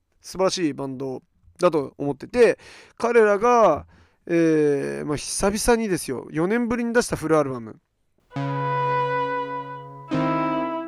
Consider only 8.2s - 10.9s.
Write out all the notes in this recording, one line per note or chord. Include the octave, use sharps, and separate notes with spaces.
C#3 B4
D#3 C4 D#4 E4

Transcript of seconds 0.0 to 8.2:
素晴らしいバンドだと思ってて彼らが、えーまあ、久々にですよ。4年ぶりに出したフルアルバム。